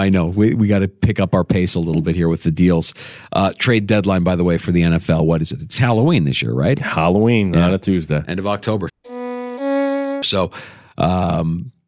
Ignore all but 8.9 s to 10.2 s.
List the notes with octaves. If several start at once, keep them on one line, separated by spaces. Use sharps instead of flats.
B3
C#4